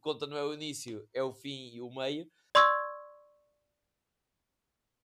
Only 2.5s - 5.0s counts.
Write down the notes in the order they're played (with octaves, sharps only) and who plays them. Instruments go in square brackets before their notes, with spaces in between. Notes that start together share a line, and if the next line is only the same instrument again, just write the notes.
[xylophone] D5 C6 C#6 E6 G#6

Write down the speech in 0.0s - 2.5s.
conta não é o início, é o fim e o meio,